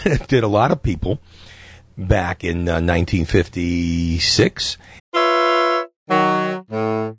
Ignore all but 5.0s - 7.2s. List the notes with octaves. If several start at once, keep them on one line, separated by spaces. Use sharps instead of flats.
F4 B4 C#5 E5
D#3 F#3
A2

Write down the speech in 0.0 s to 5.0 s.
did a lot of people back in uh, 1956.